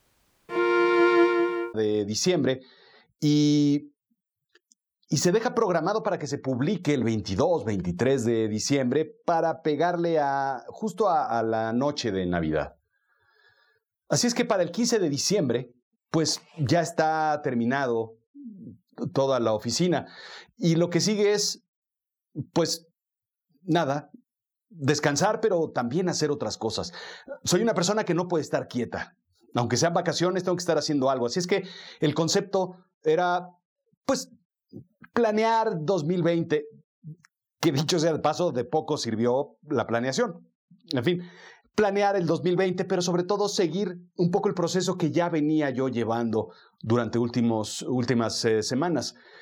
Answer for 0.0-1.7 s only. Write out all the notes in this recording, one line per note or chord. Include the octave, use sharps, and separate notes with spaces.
F4 A#4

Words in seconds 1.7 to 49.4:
de diciembre, y y se deja programado para que se publique el 22, 23 de diciembre para pegarle a justo a, la noche de Navidad. Así es que para el 15 de diciembre, pues ya está terminado toda la oficina y lo que sigue es, pues nada, descansar, pero también hacer otras cosas. Soy una persona que no puede estar quieta. Aunque sean vacaciones, tengo que estar haciendo algo. Así es que el concepto era, pues, planear 2020, que dicho sea de paso, de poco sirvió la planeación. En fin, planear el 2020, pero sobre todo seguir un poco el proceso que ya venía yo llevando durante últimos, últimas eh, semanas.